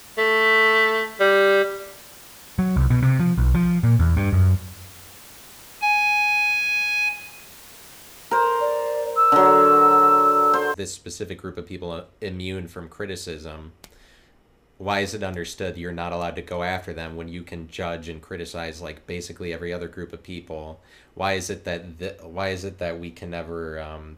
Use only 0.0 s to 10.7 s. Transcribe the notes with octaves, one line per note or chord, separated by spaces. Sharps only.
A3
G3
F#3
C2
B2
C3
F3
B1
F3
A#2
E2
G2
F#2
G#5
A#4 C5
D5
E6
D3 F#3
C5